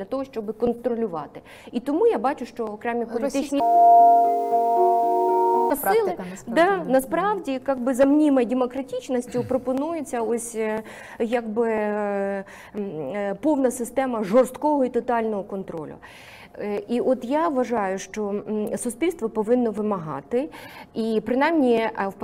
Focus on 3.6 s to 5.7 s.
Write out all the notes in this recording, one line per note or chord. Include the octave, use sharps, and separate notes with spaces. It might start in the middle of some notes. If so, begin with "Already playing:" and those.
Already playing: A#3 D#4 G#4
F4
C#4
G#4
A#3
F#4
D#4
A#4
B3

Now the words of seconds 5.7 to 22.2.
Російська сили насправді, да, насправді як би за мнімою демократичністю пропонується ось е, якби повна система жорсткості жорсткого і тотального контролю. Е, і от я вважаю, що суспільство повинно вимагати, і принаймні е,